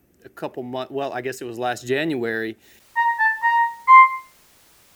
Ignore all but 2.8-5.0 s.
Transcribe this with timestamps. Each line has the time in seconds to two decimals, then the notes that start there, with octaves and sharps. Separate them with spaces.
2.96 A#5
3.19 A5
3.42 A#5
3.88 C6